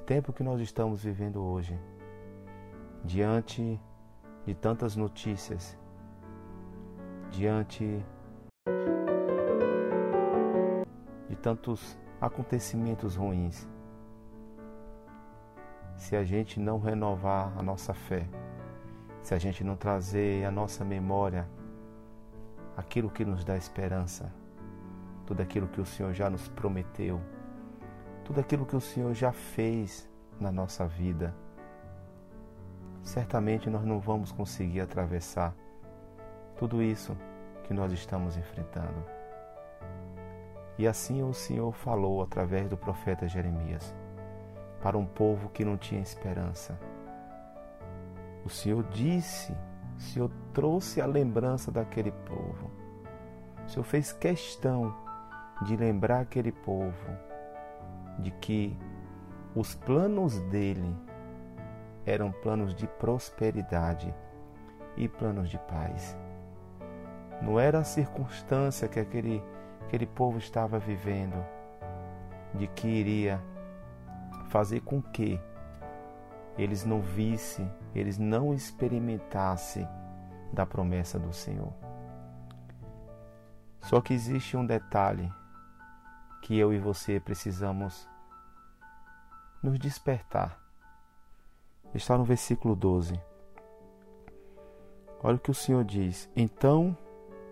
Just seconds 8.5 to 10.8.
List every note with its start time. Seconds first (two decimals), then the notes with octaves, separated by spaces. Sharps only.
8.66 F#3 B4
8.87 E4
9.07 F#3 D5
9.29 F#3 C5
9.38 D5
9.47 A3 C5
9.60 B4
9.71 F#3
9.90 F#3 A4
10.12 F#3 G4
10.33 A3 F#4
10.54 F#3